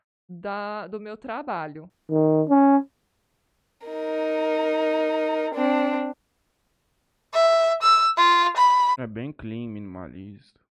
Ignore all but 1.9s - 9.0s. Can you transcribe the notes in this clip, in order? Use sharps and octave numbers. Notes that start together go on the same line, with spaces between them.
D#3
C#4
D#4 A#4
C4 D4
E5
E6
F4
B5